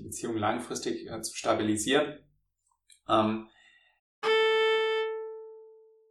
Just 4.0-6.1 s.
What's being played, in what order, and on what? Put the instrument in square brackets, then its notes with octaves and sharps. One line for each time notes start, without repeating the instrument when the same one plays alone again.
[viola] A4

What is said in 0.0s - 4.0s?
Beziehung langfristig äh, zu stabilisieren. Ähm,